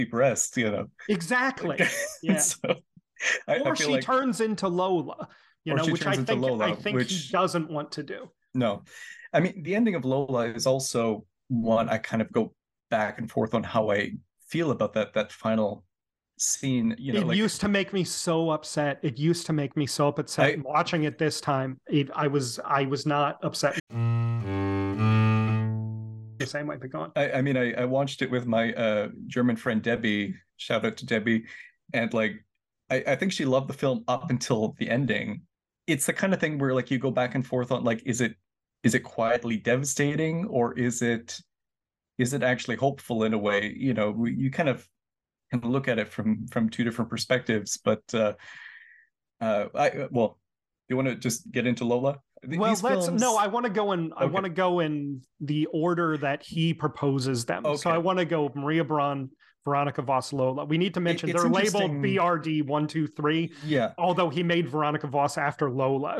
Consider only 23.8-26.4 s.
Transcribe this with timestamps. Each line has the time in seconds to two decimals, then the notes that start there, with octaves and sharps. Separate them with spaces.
23.92 A#2
24.45 G2
24.97 A2